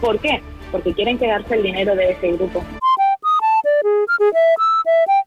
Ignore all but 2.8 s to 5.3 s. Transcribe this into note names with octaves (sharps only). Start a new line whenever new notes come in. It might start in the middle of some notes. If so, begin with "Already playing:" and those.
C6
G5
D#6
A5
D5
G#4
F6
G#4
E5
E6
E5
G5